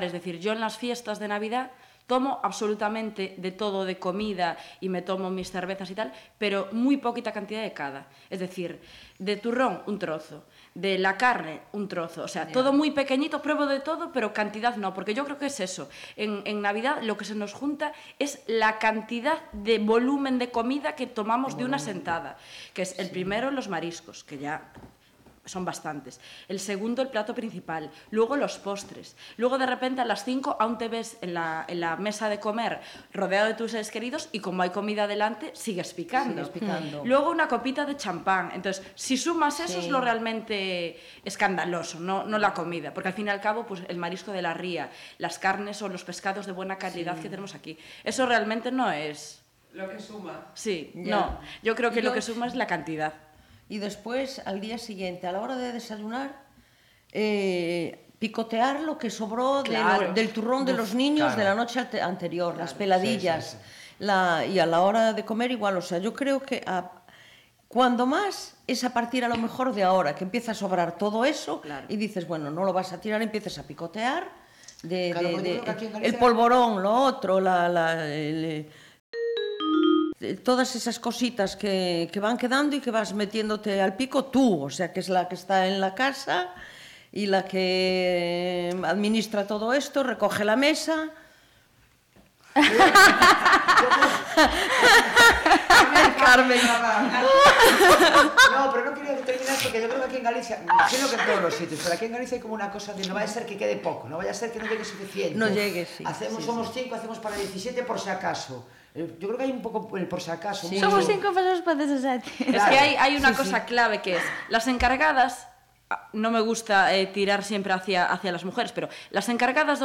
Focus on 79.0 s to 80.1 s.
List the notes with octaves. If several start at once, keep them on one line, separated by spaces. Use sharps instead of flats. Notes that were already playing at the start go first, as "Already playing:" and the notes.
A#4
G#4
D#4
F4
D#4